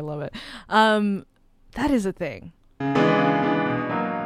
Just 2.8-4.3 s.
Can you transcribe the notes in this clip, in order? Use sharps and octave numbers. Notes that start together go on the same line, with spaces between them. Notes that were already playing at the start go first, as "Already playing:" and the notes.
Already playing: C#3
E3 G#3 B3 D4
C#3
E3 G#3 B3 D4
B2
F#3 A#3